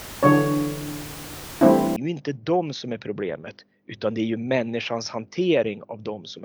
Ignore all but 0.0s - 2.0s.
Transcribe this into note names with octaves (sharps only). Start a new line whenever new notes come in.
D3 E3 F#3 D4 C#5
E3 G3 A3 C4 D4 E4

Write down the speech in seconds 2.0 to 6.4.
ju inte de som är problemet utan det är ju människans hantering av dem som